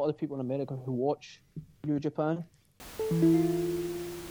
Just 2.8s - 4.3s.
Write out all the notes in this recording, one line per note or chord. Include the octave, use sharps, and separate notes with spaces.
A4
E3
E4
F4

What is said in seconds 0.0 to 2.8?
of the people in America who watch New Japan